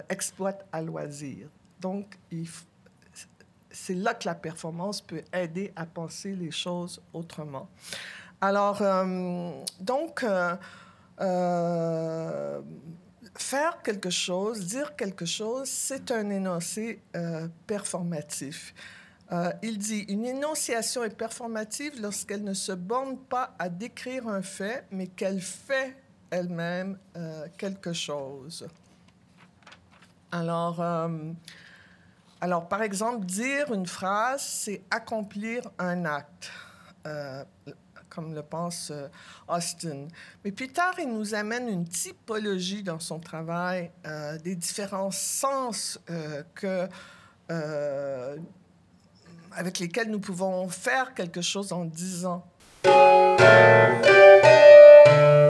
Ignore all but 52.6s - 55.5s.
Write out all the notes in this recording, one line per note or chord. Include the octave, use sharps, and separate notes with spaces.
F#3 G#4
A#2 D#3 F#3 A3
G4 D5 F#5
D4 D#5
D3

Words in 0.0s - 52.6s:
exploitent à loisir. Donc, c'est là que la performance peut aider à penser les choses autrement. Alors, donc, faire quelque chose, dire quelque chose, c'est un énoncé euh, performatif. Euh, il dit, une énonciation est performative lorsqu'elle ne se borne pas à décrire un fait, mais qu'elle fait elle-même euh, quelque chose. Alors, alors, par exemple, dire une phrase, c'est accomplir un acte comme le pense euh, Austin. Mais plus tard, il nous amène une typologie dans son travail euh, des différents sens euh, que, avec lesquels nous pouvons faire quelque chose en disant